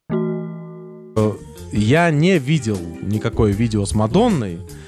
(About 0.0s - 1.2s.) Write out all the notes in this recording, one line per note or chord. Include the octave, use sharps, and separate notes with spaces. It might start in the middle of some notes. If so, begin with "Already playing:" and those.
E3 A3 F#4